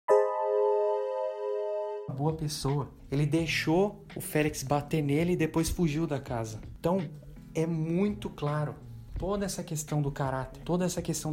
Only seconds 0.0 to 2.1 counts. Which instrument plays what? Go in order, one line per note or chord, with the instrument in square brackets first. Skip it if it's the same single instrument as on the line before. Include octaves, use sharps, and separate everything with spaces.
[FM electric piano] G#4 C5 D#5 A5 B5